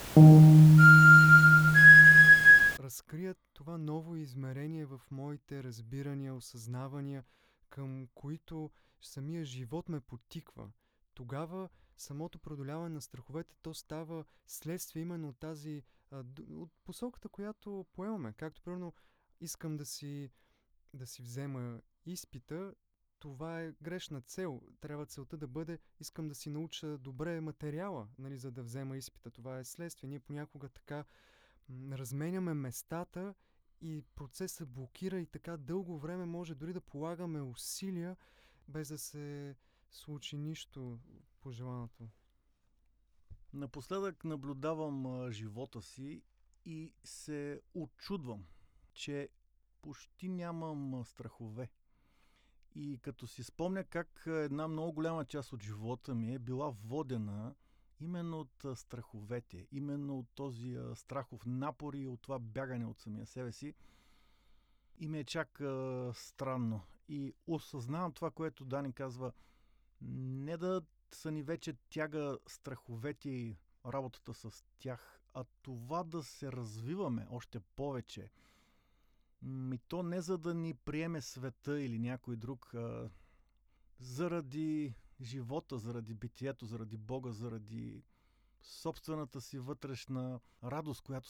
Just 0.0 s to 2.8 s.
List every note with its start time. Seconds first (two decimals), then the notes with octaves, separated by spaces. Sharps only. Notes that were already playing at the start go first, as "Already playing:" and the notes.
0.17 D#3
0.78 F6
1.75 G#6
2.05 G#6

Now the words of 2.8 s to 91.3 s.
разкрия това ново измерение в моите разбирания, осъзнавания, към които самия живот ме потиква. Тогава самото продоляване на страховете, то става следствие именно от тази, от посоката, която поемаме. Както примерно искам да си, да си взема изпита, това е грешна цел. Трябва целта да бъде, искам да си науча добре материала, нали, за да взема изпита. Това е следствие. Ние понякога така м- разменяме местата и процесът блокира и така дълго време може дори да полагаме усилия, без да се случи нищо по желаното. Напоследък наблюдавам живота си и се очудвам, че почти нямам страхове. И като си спомня как една много голяма част от живота ми е била водена именно от страховете, именно от този страхов напор и от това бягане от самия себе си, и ми е чак странно. И осъзнавам това, което Дани казва, не да са ни вече тяга страховете и работата с тях, а това да се развиваме още повече– и то не за да ни приеме света или някой друг, а заради живота, заради битието, заради Бога, заради собствената си вътрешна радост, която